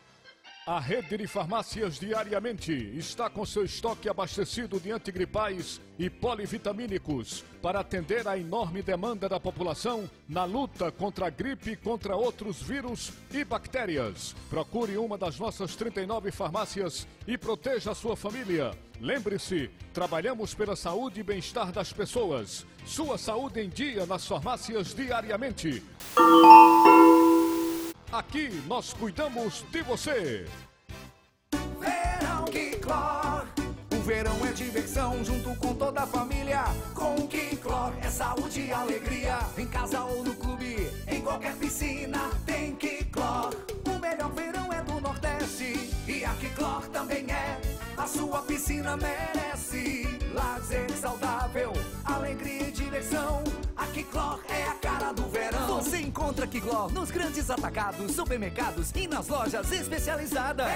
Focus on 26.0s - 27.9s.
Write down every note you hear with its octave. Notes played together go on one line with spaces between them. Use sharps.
E4 B4 D6
C#6
A5
B5
E4 G4 B4 B5